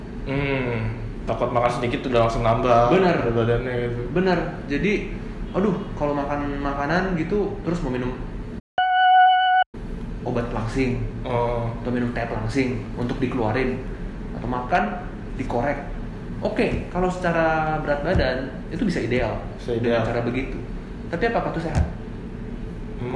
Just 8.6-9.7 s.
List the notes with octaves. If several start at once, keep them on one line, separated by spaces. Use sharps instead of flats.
F#5